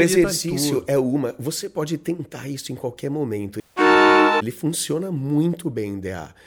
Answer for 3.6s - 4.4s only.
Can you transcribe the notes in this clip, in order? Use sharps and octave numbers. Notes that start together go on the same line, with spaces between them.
G#3 D#4 F#4 A#4 A5 E6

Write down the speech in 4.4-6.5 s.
Ele funciona muito bem, DA.